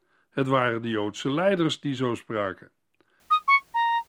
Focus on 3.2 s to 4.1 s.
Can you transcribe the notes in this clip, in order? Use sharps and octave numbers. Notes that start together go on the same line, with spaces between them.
D#6
C#6
A#5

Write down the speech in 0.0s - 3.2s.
Het waren de Joodse leiders die zo spraken.